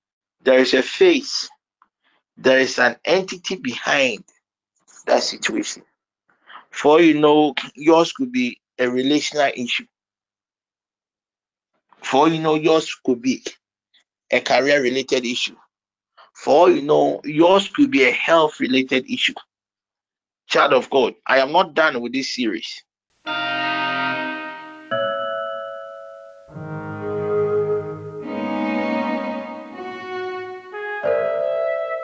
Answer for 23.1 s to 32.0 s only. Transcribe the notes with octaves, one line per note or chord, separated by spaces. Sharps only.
C3 D#4 F5
C#5 E5 E6 F#6 G#6 F#7
G#2 D#3
G#4
G#3 A#3 B3 C#4 D#4
F#4
G#4
A#4 C5 D5 E5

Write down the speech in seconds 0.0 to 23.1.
there is a face, there is an entity behind that situation. For you know, yours could be a relational issue. For you know, yours could be a career related issue. For you know, yours could be a health related issue. Child of God, I am not done with this series.